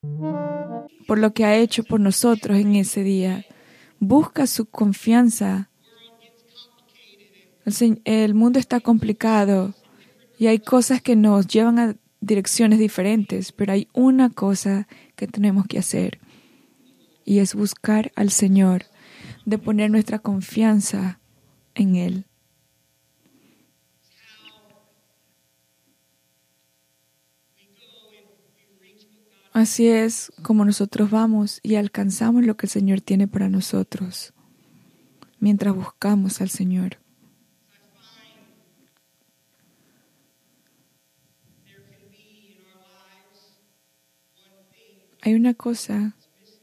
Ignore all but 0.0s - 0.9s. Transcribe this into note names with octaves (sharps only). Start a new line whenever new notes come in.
D3
D#3 D#4
F3 D4
A#3